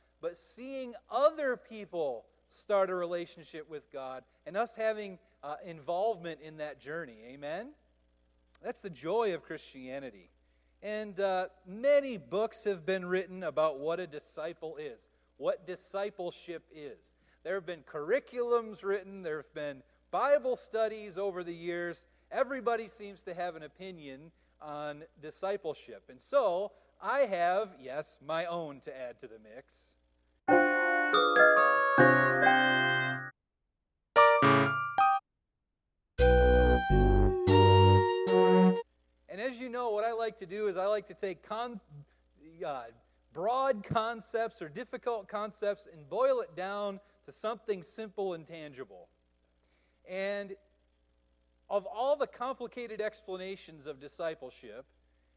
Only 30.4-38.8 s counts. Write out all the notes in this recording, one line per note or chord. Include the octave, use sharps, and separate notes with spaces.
D4 F4 F#4 C5 G5
G#4 B4 D6 D#6 F6
B4 D#5 F5 G#6
C#5 D#6
C3 D4 F4 C5 C#6 F#6 A#6
C5 D5 G5
A#4 D5 A#5 D6
A2 C#3
F6
G5 D#6
B1 B4 G5
G1 F#4
G2 A#4 A#5
F#3 A#4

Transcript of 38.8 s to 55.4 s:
And as you know, what I like to do is I like to take con- uh, broad concepts or difficult concepts and boil it down to something simple and tangible. And of all the complicated explanations of discipleship,